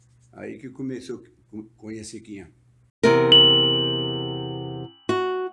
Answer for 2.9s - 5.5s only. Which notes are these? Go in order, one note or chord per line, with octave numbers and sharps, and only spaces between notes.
E2 C3 A#4
F#7
F#4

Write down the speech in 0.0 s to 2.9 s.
Aí que começou a conhecer Quinhá.